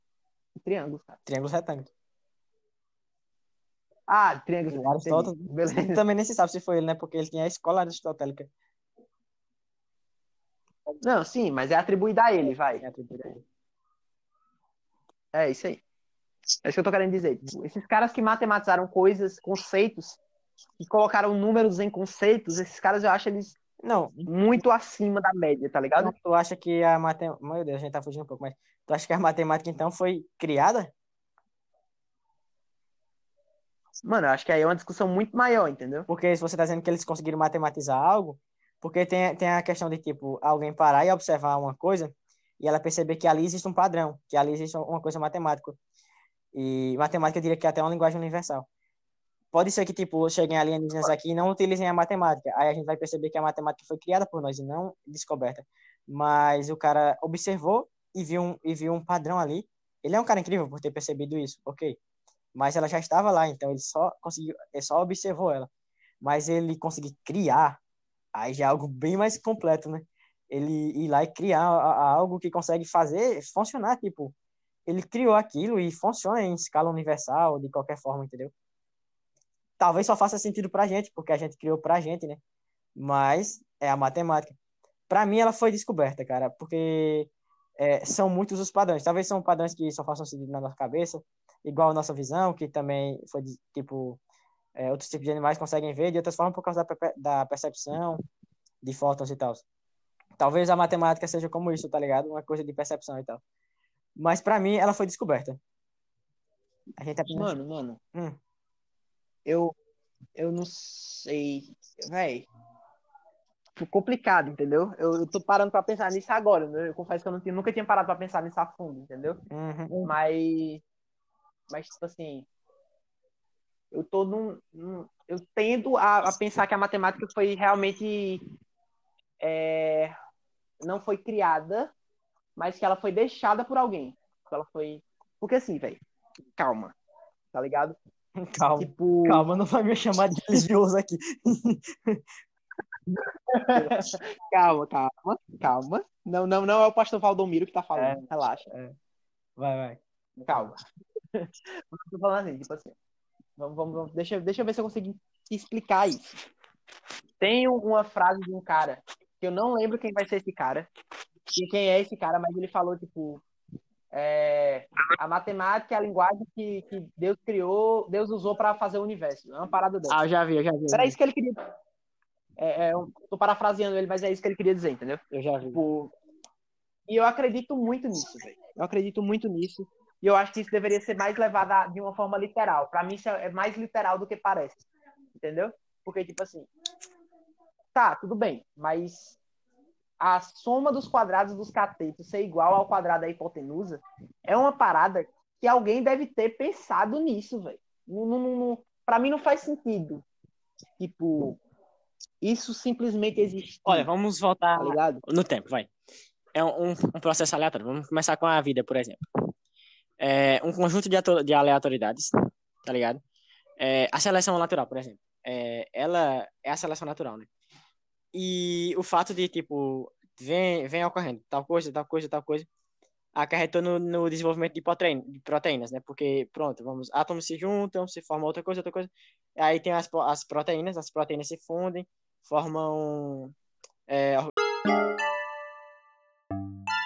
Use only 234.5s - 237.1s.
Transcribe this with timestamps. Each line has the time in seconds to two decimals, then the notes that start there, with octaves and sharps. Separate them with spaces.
234.57 G#4 A#4 E6 G#6 C7
234.85 G#3 D4 G4 G#4 E5 F5
235.18 D5 A5 B5
236.51 G2
236.87 A5 B5 F6 A6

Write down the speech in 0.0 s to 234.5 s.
Triângulos, cara. Triângulos retângulos. Ah, triângulos. O Aristóteles. Beleza. também nem se sabe se foi ele, né? Porque ele tinha a escola aristotélica. Não, sim, mas é atribuído a ele, vai. É atribuída a ele. É isso aí. É isso que eu tô querendo dizer. Esses caras que matematizaram coisas, conceitos, e colocaram números em conceitos, esses caras eu acho eles Não, muito acima da média, tá ligado? tu acha que a matemática. Meu Deus, a gente tá fugindo um pouco, mas tu acha que a matemática então foi criada? Mano, eu acho que aí é uma discussão muito maior, entendeu? Porque se você tá dizendo que eles conseguiram matematizar algo, porque tem, tem a questão de, tipo, alguém parar e observar uma coisa e ela perceber que ali existe um padrão, que ali existe uma coisa matemática. E matemática eu diria que é até uma linguagem universal. Pode ser que, tipo, cheguem alienígenas aqui e não utilizem a matemática. Aí a gente vai perceber que a matemática foi criada por nós e não descoberta. Mas o cara observou e viu um, e viu um padrão ali. Ele é um cara incrível por ter percebido isso, ok. Mas ela já estava lá, então ele só conseguiu, ele só observou ela. Mas ele conseguir criar, aí já é algo bem mais completo, né? Ele ir lá e criar algo que consegue fazer funcionar, tipo, ele criou aquilo e funciona em escala universal, de qualquer forma, entendeu? Talvez só faça sentido pra gente, porque a gente criou pra gente, né? Mas é a matemática. Pra mim, ela foi descoberta, cara, porque é, são muitos os padrões. Talvez são padrões que só façam sentido na nossa cabeça, igual a nossa visão, que também foi, de- tipo, é, outros tipos de animais conseguem ver de outras formas por causa da, da percepção de fótons e tal. Talvez a matemática seja como isso, tá ligado? Uma coisa de percepção e tal. Mas pra mim, ela foi descoberta. A gente apenas... Mano, mano, Hum. eu, eu não sei, véi. Ficou complicado, entendeu? Eu, eu tô parando pra pensar nisso agora, né? Eu confesso que eu não tinha- nunca tinha parado pra pensar nisso a fundo, entendeu? Uhum. Mas, mas tipo assim, eu tô num, num- eu tendo a, a pensar que a matemática foi realmente é, não foi criada, mas que ela foi deixada por alguém. Que Ela foi, porque assim, velho, calma, tá ligado? Calma, Tipo, calma, não vai me chamar de religioso aqui. calma, calma, calma. Não, não, não é o pastor Valdomiro que tá falando. Relaxa, Vai, vai. calma. Tô falando assim, tipo assim. Vamos, vamos, vamos. Deixa, deixa eu ver se eu consigo explicar isso. Tem um- uma frase de um cara, que eu não lembro quem vai ser esse cara, e quem é esse cara, mas ele falou, tipo, é, a matemática é a linguagem que, que Deus criou, Deus usou para fazer o universo. É uma parada dessa. Ah, eu já vi, eu já vi. Era isso que ele queria. É, é, eu tô parafraseando ele, mas é isso que ele queria dizer, entendeu? Eu já vi. Tipo, e eu acredito muito nisso, velho. Eu acredito muito nisso. E eu acho que isso deveria ser mais levado a- de uma forma literal. Pra mim, isso é é mais literal do que parece. Entendeu? Porque, tipo assim. Tá, tudo bem, mas. A soma dos quadrados dos catetos ser igual ao quadrado da hipotenusa é uma parada que alguém deve ter pensado nisso, velho. Para mim não faz sentido. Tipo, isso simplesmente existe. Olha, vamos voltar tá no tempo, vai. É um, um, processo aleatório. Vamos começar com a vida, por exemplo. É um conjunto de, de aleatoriedades, tá ligado? É, a seleção natural, por exemplo. É, ela é a seleção natural, né? E o fato de, tipo, vem, vem ocorrendo tal coisa, tal coisa, tal coisa, acarretou no, no desenvolvimento de, proteína, de proteínas, né? Porque, pronto, vamos, átomos se juntam, se formam outra coisa, outra coisa. Aí tem as, as proteínas, as proteínas se fundem, formam é,